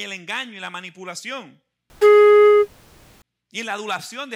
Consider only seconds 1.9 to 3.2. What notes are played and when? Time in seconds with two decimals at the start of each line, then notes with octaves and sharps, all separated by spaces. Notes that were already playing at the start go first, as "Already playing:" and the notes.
2.02 G#4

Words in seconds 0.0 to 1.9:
el engaño y la manipulación